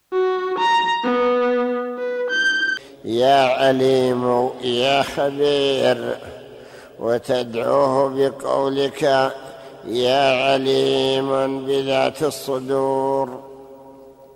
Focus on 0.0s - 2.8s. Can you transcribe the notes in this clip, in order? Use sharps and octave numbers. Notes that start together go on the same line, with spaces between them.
F#4
A#5
B3
B4
G6